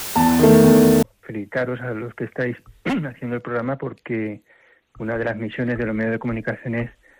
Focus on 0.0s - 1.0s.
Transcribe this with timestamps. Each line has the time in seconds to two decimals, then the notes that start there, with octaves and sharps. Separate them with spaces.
0.16 E2 A5
0.39 D#3 A3
0.64 E2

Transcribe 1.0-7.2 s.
felicitaros a los que estáis haciendo el programa porque una de las misiones de los medios de comunicación es